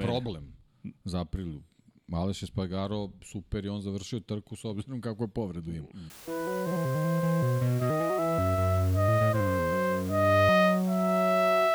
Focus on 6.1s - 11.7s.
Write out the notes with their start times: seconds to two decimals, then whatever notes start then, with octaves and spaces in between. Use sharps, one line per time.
6.27 E3 B4
6.47 F#3
6.65 E3 C5
6.72 F#3
6.76 E3
6.85 C3
6.95 D#3
7.04 E3
7.23 E3
7.42 B2
7.61 B2
7.81 B2 D#5
7.90 D#3
8.00 E3
8.10 F#3
8.18 E3 E5
8.38 F#2
8.58 F#2
8.96 G2 D#5
9.08 A2
9.21 A2
9.34 A2 C5
9.40 G2
9.47 F#2
9.59 E2
9.72 F#2
10.10 G2 D#5
10.49 F#3
10.87 E5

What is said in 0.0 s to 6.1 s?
Problem za aprilu. Aleš Espargaro, super i on završio trku s obzirom kako je povredu ima.